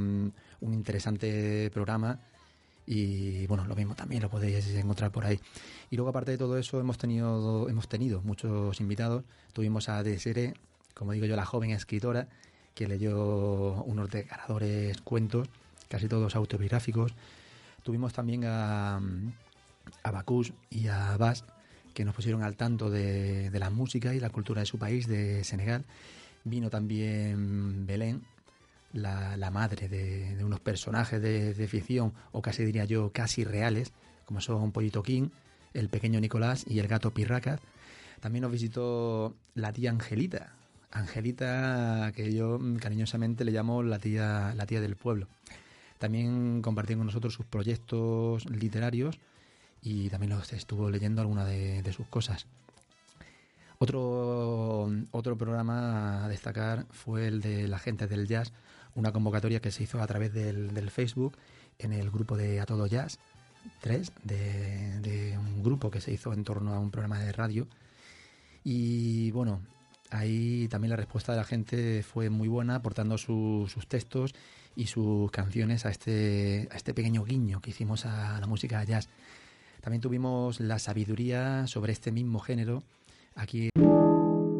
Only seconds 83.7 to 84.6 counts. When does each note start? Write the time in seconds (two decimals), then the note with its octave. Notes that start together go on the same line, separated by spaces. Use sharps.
83.76 E3
83.78 D4
83.81 G#4
83.84 G#3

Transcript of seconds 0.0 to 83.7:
un interesante programa y bueno, lo mismo también lo podéis encontrar por ahí. Y luego aparte de todo eso hemos tenido hemos tenido muchos invitados. Tuvimos a Desere, como digo yo, la joven escritora que leyó unos desgarradores cuentos, casi todos autobiográficos. Tuvimos también a a Bacús y a Bas que nos pusieron al tanto de, de la música y la cultura de su país, de Senegal. Vino también Belén, la, la madre de, de, unos personajes de, ficción, o casi diría yo, casi reales, como son Pollito King, el pequeño Nicolás y el gato Pirracas. También nos visitó la tía Angelita, Angelita que yo cariñosamente le llamo la tía, la tía del pueblo. También compartió con nosotros sus proyectos literarios y también los estuvo leyendo alguna de, sus cosas. Otro, otro programa a destacar fue el de la gente del jazz, una convocatoria que se hizo a través del, del Facebook en el grupo de A Todo Jazz 3, de, de, un grupo que se hizo en torno a un programa de radio. Y bueno, ahí también la respuesta de la gente fue muy buena, aportando su, sus textos y sus canciones a este, a este pequeño guiño que hicimos a la música jazz. También tuvimos la sabiduría sobre este mismo género aquí